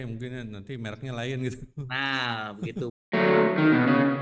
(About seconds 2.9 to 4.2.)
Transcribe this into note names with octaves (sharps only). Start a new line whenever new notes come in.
F#3 A3
D#3
B2
C#3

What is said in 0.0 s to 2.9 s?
mungkin ya, nanti mereknya lain gitu. nah begitu